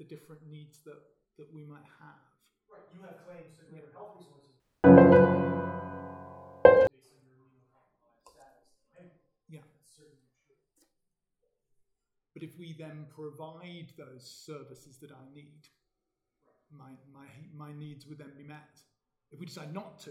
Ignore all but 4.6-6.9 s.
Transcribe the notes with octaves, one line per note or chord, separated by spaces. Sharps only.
F#2 C#3 F3 B4
C5
B4
C5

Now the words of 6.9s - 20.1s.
based on your immunocompromised status. I'm, yeah. That's certainly true. But if we then provide those services that I need, my, my, my needs would then be met. If we decide not to,